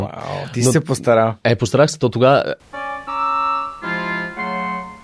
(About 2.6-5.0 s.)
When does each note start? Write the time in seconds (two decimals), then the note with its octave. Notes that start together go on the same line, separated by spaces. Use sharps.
2.74 C#4 D5
3.08 C#4 A#5 D6 E6
3.83 C3 F3 G#3 E4 F4
4.37 C#3 F#3 A3 F#5 C6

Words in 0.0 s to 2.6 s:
Вау, ти но, се постарал. Е, постарах се, то тогава...